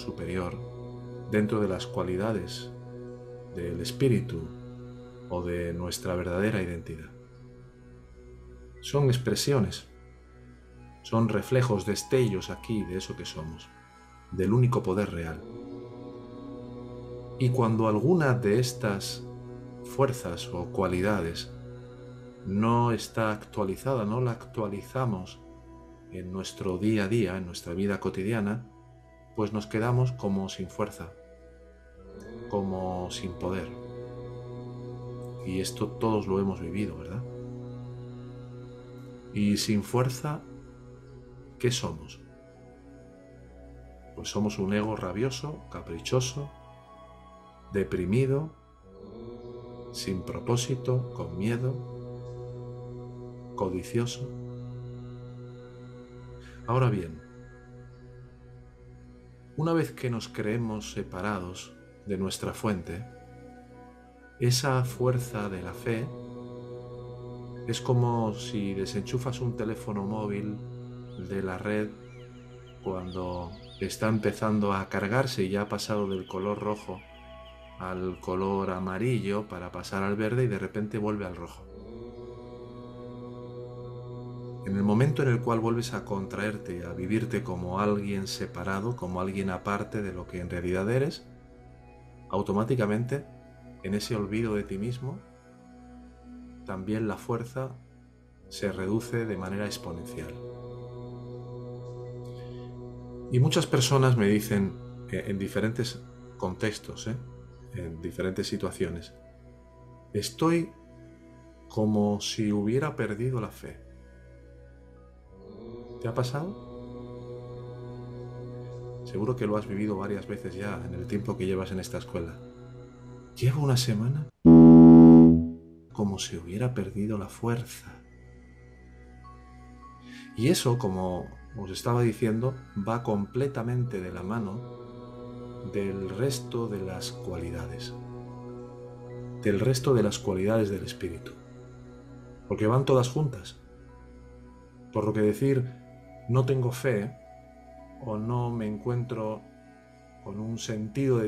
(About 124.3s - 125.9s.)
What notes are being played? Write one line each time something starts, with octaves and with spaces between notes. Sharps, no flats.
E2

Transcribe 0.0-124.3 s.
superior dentro de las cualidades del espíritu o de nuestra verdadera identidad. Son expresiones, son reflejos, destellos aquí de eso que somos, del único poder real. Y cuando alguna de estas fuerzas o cualidades no está actualizada, no la actualizamos en nuestro día a día, en nuestra vida cotidiana, pues nos quedamos como sin fuerza, como sin poder. Y esto todos lo hemos vivido, ¿verdad? Y sin fuerza, ¿qué somos? Pues somos un ego rabioso, caprichoso, deprimido, sin propósito, con miedo, codicioso. Ahora bien, una vez que nos creemos separados de nuestra fuente, esa fuerza de la fe es como si desenchufas un teléfono móvil de la red cuando está empezando a cargarse y ya ha pasado del color rojo al color amarillo para pasar al verde y de repente vuelve al rojo. En el momento en el cual vuelves a contraerte, a vivirte como alguien separado, como alguien aparte de lo que en realidad eres, automáticamente, en ese olvido de ti mismo, también la fuerza se reduce de manera exponencial. Y muchas personas me dicen en diferentes contextos, ¿eh? en diferentes situaciones, estoy como si hubiera perdido la fe. ¿Te ha pasado? Seguro que lo has vivido varias veces ya en el tiempo que llevas en esta escuela. Llevo una semana